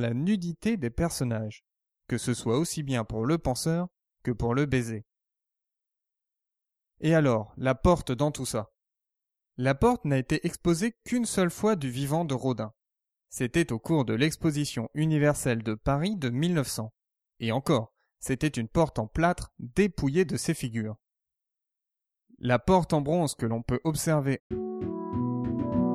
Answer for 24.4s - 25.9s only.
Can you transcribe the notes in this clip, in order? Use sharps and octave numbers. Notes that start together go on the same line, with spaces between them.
A3 F#4
F#3 E4
B2 B3
A3 E4
D4
F#3 B3